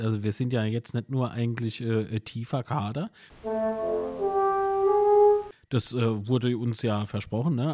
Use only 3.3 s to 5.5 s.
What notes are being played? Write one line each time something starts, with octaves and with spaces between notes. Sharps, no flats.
A3
F2
G4
G#4